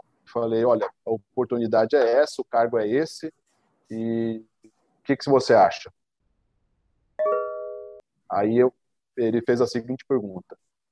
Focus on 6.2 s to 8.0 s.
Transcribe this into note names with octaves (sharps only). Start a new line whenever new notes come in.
D#5
G#4
B4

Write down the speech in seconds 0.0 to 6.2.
falei, olha, a oportunidade é essa, o cargo é esse, e o que, que você acha?